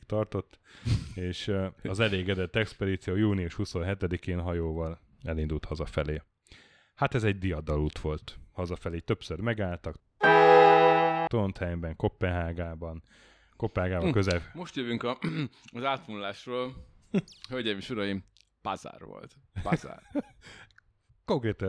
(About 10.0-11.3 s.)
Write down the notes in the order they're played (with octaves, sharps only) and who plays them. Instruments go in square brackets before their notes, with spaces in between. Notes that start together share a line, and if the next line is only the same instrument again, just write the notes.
[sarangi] E3 [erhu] G#4 [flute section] B4 [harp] G5